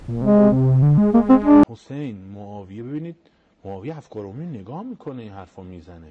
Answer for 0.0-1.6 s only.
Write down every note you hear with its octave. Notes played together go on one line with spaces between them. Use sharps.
A#2
C3 G#3
C3
D3
G#3
G#3 A#3
C4
D4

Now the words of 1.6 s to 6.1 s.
حسین معاویه ببینید. معاویه افکار عمومی نگاه می‌کنه این حرفا می‌زنه.